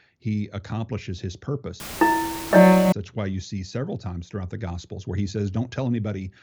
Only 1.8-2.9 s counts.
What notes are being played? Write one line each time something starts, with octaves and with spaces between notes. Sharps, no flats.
E4
F#3 E4 D5 D#5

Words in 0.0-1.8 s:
he accomplishes his purpose.